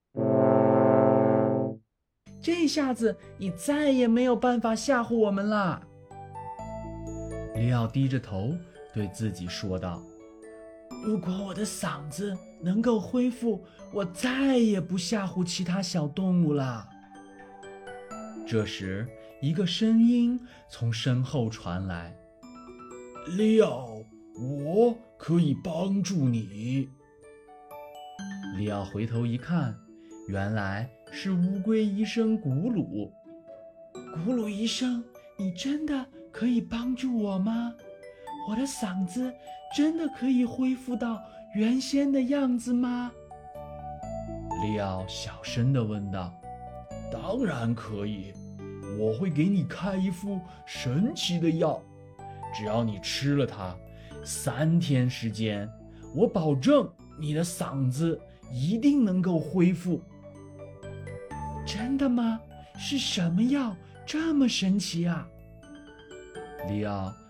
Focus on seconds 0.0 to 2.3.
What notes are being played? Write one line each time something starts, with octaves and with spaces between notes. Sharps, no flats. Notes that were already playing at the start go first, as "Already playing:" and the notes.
A2 C3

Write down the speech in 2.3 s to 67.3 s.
这下子你再也没有办法吓唬我们啦！”利奥低着头对自己说道：“如果我的嗓子……”能够恢复，我再也不吓唬其他小动物了。这时，一个声音从身后传来：“利奥，我可以帮助你。”利奥回头一看，原来是乌龟医生古鲁。古鲁医生，你真的可以帮助我吗？我的嗓子真的可以恢复到？原先的样子吗？利奥小声地问道。“当然可以，我会给你开一副神奇的药，只要你吃了它，三天时间，我保证你的嗓子一定能够恢复。”真的吗？是什么药这么神奇啊？利奥